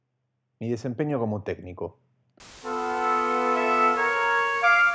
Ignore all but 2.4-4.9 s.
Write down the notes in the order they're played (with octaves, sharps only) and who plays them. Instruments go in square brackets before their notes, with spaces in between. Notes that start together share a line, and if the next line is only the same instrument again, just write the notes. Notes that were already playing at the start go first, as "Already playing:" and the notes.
[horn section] B3 F4 A4
[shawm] E5
[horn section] A#4 [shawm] C#5
[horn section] F5 [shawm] D6